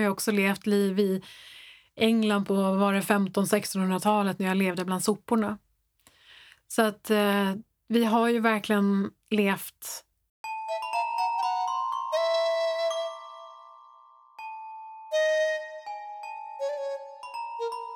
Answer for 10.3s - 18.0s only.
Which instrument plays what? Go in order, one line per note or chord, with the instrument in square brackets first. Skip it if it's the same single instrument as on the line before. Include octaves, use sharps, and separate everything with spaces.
[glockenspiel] A5
[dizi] E5 [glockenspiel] A5
[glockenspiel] B5
[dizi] F5 [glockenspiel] A#5
[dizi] F#5 [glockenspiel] A#5
[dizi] G5
[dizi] F#5 [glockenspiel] B5
[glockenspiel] C6
C#6
[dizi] D#5
E5
[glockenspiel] D6
A5
[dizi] D#5
[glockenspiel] G#5
A5
[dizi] C#5
D5
C#5
[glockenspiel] B5
A#5
[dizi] A#4
[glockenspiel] B5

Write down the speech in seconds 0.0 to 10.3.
jag också levt liv i England på 1500-1600-talet när jag levde bland soporna. Så att eh, vi har ju verkligen levt